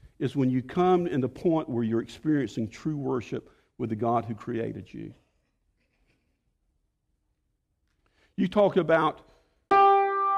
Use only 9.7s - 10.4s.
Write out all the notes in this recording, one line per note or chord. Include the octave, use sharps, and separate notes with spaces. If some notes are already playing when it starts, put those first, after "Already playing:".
G4